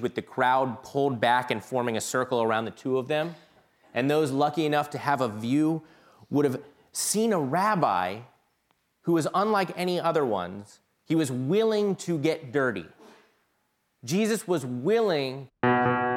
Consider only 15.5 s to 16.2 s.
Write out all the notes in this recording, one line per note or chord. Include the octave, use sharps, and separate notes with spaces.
B2
B2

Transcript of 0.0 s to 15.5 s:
with the crowd pulled back and forming a circle around the two of them. And those lucky enough to have a view would have seen a rabbi who was unlike any other ones. He was willing to get dirty. Jesus was willing